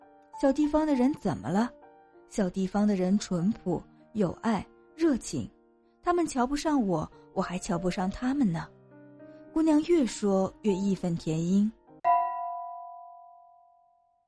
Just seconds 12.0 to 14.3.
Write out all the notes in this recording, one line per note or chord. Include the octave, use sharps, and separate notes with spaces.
F5 F#5 B5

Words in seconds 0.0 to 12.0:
小地方的人怎么了？小地方的人淳朴、有爱、热情，他们瞧不上我，我还瞧不上他们呢。姑娘越说越义愤填膺，